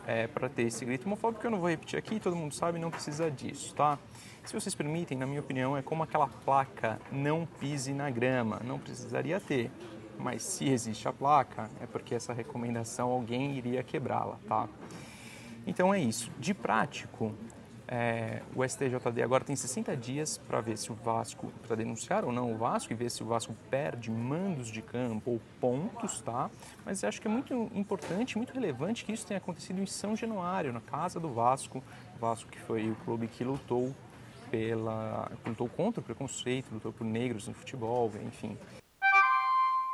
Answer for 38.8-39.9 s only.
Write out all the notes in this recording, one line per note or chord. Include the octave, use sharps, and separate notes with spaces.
G5
D6
C6